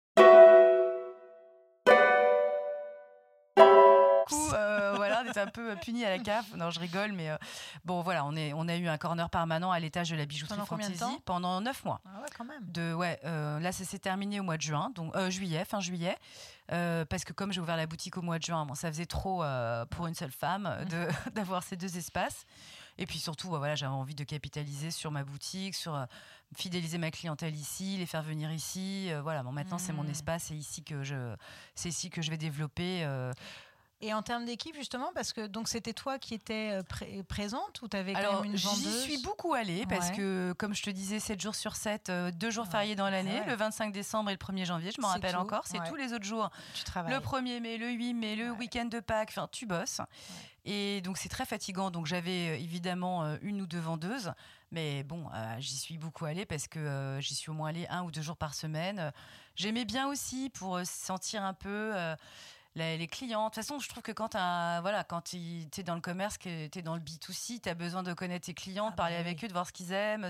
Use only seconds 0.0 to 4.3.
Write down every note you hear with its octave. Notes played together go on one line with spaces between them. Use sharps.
F#4 B4 E5
B4 D5 F#5
G4 C#5 E5 B5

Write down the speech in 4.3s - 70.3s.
coup, euh, voilà, on était un peu punis à la cave. Non, je rigole, mais bon, voilà, on, est, on a eu un corner permanent à l'étage de la bijouterie Pendant combien de Fantasy temps pendant neuf mois. Ah ouais, quand même. De, ouais, là, ça s'est terminé au mois de juin, donc juillet, fin juillet, parce que comme j'ai ouvert la boutique au mois de juin, bon, ça faisait trop pour une seule femme d'avoir ces deux espaces. Et puis surtout, bah, voilà, j'avais envie de capitaliser sur ma boutique, sur euh, fidéliser ma clientèle ici, les faire venir ici. euh, voilà, bon, maintenant c'est mon Mm. espace, c'est ici que je, c'est ici que je vais développer. Euh, Et en termes d'équipe, justement, parce que donc c'était toi qui étais euh, pré- présente ou tu avais quand même une j'y vendeuse suis beaucoup allée parce Ouais. que, comme je te disais, 7 jours sur 7, deux jours Ouais. fériés dans l'année, Ouais. le 25 décembre et le 1er janvier, je m'en rappelle tout. encore. C'est Ouais. tous les autres jours. Tu travailles. Le 1er mai, le 8 mai, le week-end de Pâques, enfin, tu bosses. Et donc, c'est très fatigant. Donc, j'avais euh, évidemment euh, une ou deux vendeuses. Mais bon, euh, j'y suis beaucoup allée parce que euh, j'y suis au moins allée un ou deux jours par semaine. Euh, J'aimais bien aussi pour euh, sentir un peu. euh, les clients. De toute façon, je trouve que quand voilà, quand tu es dans le commerce, que tu es dans le B2C, tu as besoin de connaître tes clients, Ah de parler bah avec eux, de voir ce qu'ils aiment.